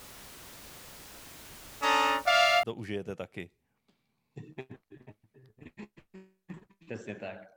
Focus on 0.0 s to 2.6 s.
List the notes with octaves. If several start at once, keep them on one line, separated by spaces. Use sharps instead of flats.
C#4 D4 A4 A#5 D#6
D5 E5 F5